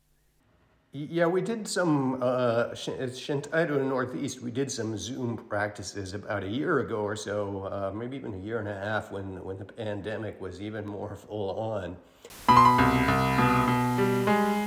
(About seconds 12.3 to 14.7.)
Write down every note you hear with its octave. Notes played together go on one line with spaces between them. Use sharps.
B2 B5
C6
B5
C2
C2
B2
B2
G3
G#3